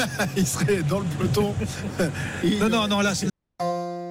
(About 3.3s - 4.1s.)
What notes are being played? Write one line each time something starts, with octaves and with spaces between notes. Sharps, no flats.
F3 F4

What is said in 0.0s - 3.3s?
il serait dans le peloton. non, non, non, là,